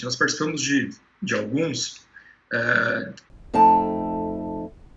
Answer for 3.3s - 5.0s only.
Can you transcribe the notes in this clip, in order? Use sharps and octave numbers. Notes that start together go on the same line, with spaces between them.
F2 A3 D#4 G5 A5